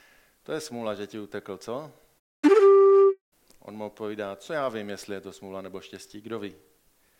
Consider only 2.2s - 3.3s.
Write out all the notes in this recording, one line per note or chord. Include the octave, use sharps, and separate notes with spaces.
D4
G4
A4
G4